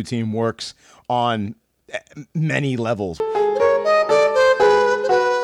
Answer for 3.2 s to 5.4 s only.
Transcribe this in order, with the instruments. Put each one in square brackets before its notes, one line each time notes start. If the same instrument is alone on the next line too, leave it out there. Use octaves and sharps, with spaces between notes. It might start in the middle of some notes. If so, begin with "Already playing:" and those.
Already playing: [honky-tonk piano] A4
G#4
[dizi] C5
[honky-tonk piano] A#4 [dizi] C#5
[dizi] D#5
[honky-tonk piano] A4 [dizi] D5
[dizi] C5
[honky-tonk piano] G#4 [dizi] B4
[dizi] C5
[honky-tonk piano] F#4 [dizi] B4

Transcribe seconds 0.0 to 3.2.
team works on eh, many levels